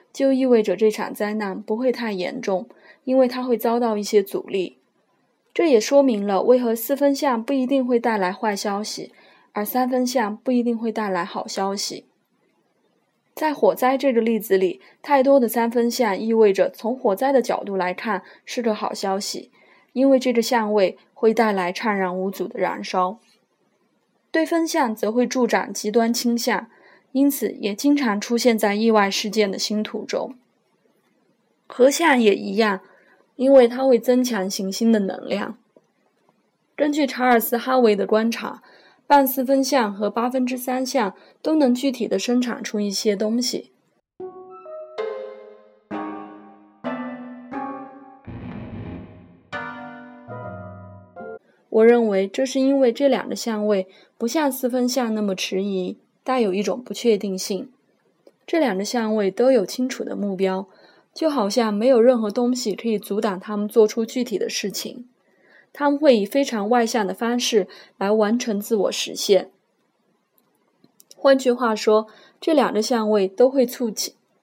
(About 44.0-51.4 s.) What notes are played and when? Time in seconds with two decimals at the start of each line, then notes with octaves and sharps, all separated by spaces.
44.20 F#4
44.49 E6
44.65 D#5
44.98 G#3 A3 C5
45.91 G#3 D#4 G4 C#5 F#5
46.84 B3 C4 D5 E5 A5
47.52 C4 C#4 G4
48.27 A#1 F2 A#2
48.40 A1 F#2 B2 B3
48.54 C#2 A#2 G#3
48.70 A1 G#2 B2
48.84 F2 G#2 F3 G#3
49.53 B3 D4 A#4 F5 F#5 B5
50.28 A#2 G#3 B4 D#5 F5
50.43 G2 F#3 D5 D#5 F5
51.16 A3 G4 C5 F5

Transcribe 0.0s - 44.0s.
就意味着这场灾难不会太严重，因为它会遭到一些阻力。这也说明了为何四分相不一定会带来坏消息，而三分相不一定会带来好消息。在火灾这个例子里，太多的三分相意味着从火灾的角度来看是个好消息，因为这个相位会带来畅然无阻的燃烧。对分相则会助长极端倾向。因此，也经常出现在意外事件的星图中。合相也一样，因为它会增强行星的能量。根据查尔斯·哈维的观察，半四分相和八分之三相都能具体的生产出一些东西。